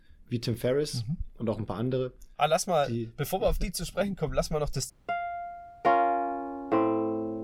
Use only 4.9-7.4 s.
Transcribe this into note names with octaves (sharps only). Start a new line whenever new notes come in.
F5
C#4 F4 A#4
A2 C4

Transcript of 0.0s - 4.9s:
wie Tim Ferriss mhm. und auch ein paar andere. Ah, lass mal, die, bevor wir auf die zu sprechen kommen, lass mal noch das